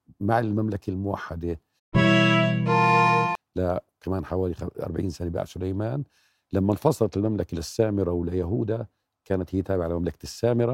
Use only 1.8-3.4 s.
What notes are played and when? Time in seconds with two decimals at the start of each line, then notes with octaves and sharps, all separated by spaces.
1.95 B2 E3 G3 E4 C#5
2.66 F4 A#4 A5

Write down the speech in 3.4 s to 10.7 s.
لكمان حوالي خ- 40 سنة بعد سليمان. لما انفصلت المملكة للسامرة وليهودا كانت هي تابعة لمملكة السامرة.